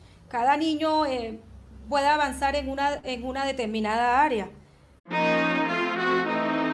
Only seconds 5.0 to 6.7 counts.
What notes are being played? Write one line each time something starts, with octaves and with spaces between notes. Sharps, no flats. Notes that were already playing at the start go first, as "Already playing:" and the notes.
F3 A#3 C#4 D#4
F3 A3 C4 F4
F#4
E3 A3 C4 D#4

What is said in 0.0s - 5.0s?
Cada niño eh, puede avanzar en una, en una determinada área